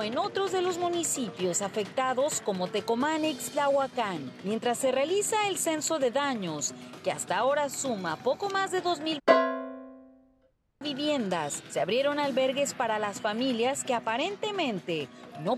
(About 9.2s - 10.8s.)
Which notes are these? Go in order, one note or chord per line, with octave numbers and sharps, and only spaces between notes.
C4 B4 C#5 E5 F5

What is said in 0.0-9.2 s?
en otros de los municipios afectados como Tecomán y Ixtlahuacán, mientras se realiza el censo de daños, que hasta ahora suma poco más de 2.000